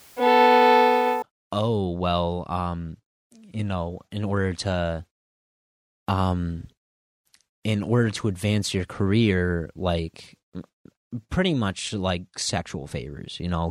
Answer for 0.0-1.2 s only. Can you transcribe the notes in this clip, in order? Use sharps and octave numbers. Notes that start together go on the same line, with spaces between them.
B3 A4